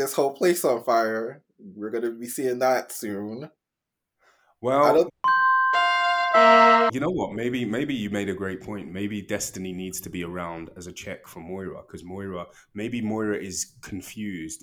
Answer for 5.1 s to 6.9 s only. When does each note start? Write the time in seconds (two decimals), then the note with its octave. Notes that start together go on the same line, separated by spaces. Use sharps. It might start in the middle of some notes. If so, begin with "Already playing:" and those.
5.24 C6 G6
5.73 F5
6.34 A#3 E5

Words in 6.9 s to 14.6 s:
you know what? Maybe maybe you made a great point. Maybe Destiny needs to be around as a check for Moira because Moira maybe Moira is confused